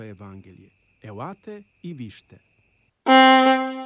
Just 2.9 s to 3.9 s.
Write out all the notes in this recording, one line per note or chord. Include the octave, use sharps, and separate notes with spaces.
C4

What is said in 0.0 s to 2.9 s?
Евангелие. Елате и вижте.